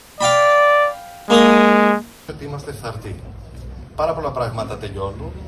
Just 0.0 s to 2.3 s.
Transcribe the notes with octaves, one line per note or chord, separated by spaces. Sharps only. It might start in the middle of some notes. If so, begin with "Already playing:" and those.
D5 F5 G5 B5
G#3 A#3 D#4 D#6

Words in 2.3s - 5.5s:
ότι είμαστε φθαρτοί. Πάρα πολλά πράγματα τελειώνουν,